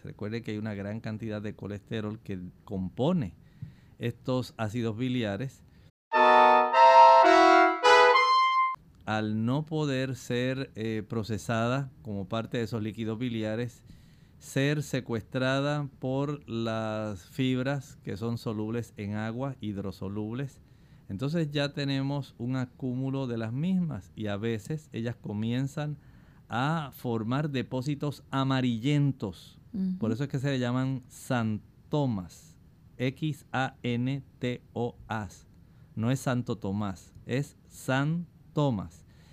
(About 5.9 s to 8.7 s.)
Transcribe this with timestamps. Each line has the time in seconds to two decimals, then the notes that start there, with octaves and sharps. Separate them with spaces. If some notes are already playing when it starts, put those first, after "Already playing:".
6.14 B3 F#4 A4 A#4 D#5 A5
6.74 C5 E5 A5 A#5
7.24 E4 F#4 F5
7.84 E4 G#4 A4 B4
8.14 C6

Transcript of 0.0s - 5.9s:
Recuerde que hay una gran cantidad de colesterol que compone estos ácidos biliares.